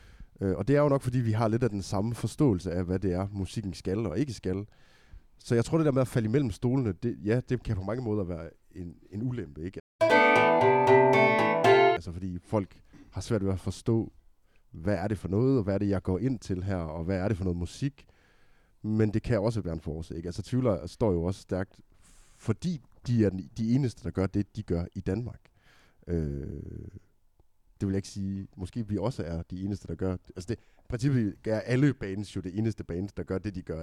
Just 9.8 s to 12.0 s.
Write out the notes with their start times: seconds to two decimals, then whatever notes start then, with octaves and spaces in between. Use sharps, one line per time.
10.01 E4
10.10 A3 B3 D4
10.36 E3
10.61 C3
10.87 C3
11.13 A3
11.39 E3
11.64 C3 F4 A4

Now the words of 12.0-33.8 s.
Altså, fordi folk har svært ved at forstå, hvad er det for noget, og hvad er det, jeg går ind til her, og hvad er det for noget musik. Men det kan også være en force, ikke? Altså, Tvivler står jo også stærkt, fordi de er de eneste, der gør det, de gør i Danmark. Øh, det vil jeg ikke sige. Måske vi også er de eneste, der gør Altså det, i princippet er alle bands jo det eneste band, der gør det, de gør.